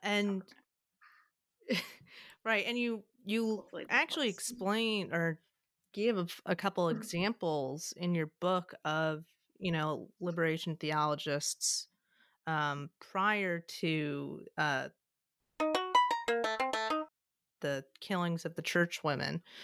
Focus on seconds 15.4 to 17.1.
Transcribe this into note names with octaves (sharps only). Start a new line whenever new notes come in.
D#4
F#4
B5
A#5
A#3
A3
C4
A3
D#4